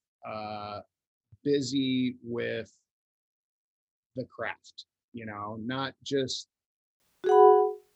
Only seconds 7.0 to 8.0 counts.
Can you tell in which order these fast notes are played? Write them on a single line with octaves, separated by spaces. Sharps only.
F#4 G#4 F#5 B5